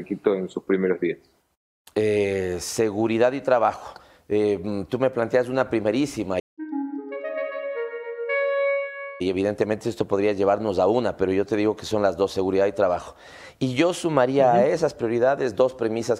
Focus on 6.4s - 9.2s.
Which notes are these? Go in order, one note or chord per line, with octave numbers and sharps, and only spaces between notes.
D#4
C#4
G#4
C#5
D#5
C#5
C#5
A#4
A#4
C#5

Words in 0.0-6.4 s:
Quito en sus primeros días? Seguridad y trabajo. Eh, tú me planteas una primerísima